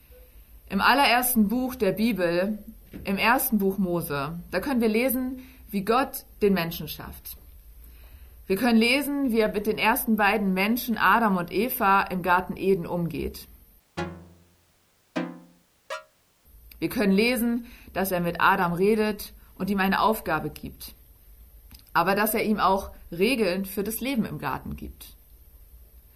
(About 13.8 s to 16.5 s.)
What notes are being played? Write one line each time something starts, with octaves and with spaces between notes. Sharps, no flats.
F2 E3 F#3 F4 G#5 B6
F3 B3 C4 D4 E4 D#5
C#5 D#5 B5 D6 E6 F6